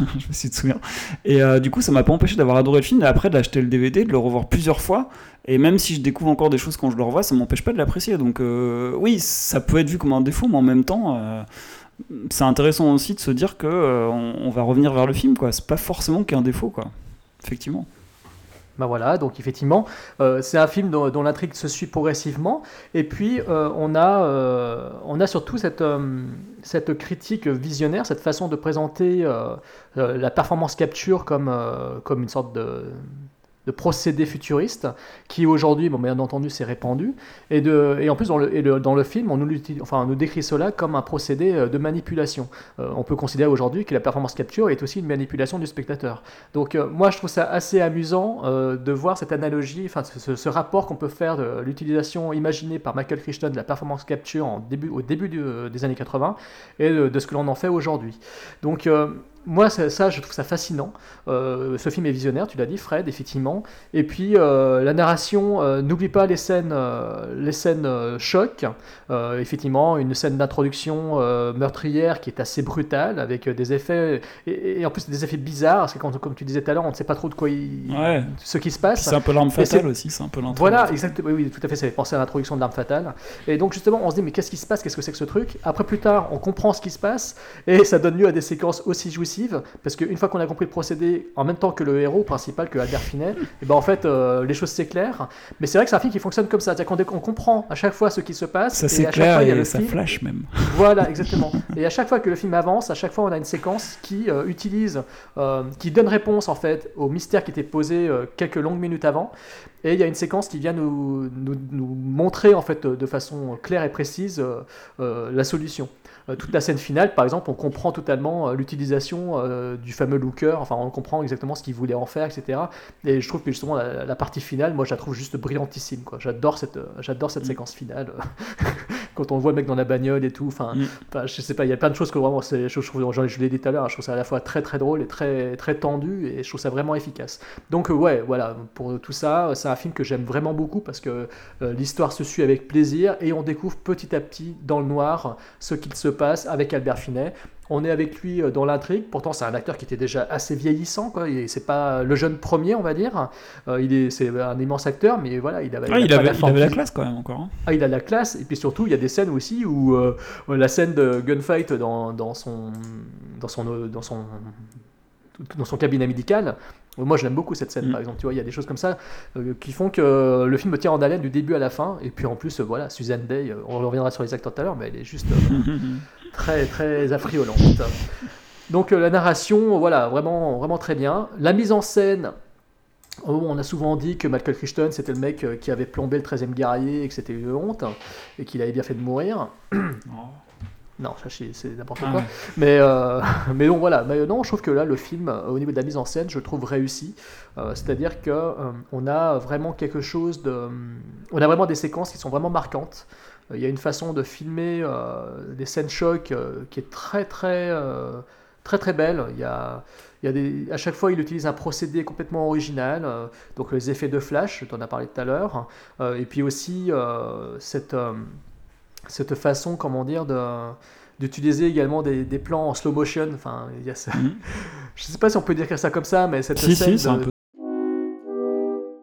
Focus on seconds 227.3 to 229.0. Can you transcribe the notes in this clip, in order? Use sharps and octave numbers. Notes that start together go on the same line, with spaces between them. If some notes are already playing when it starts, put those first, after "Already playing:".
C4 D#4 F#4
B3 D#4 G4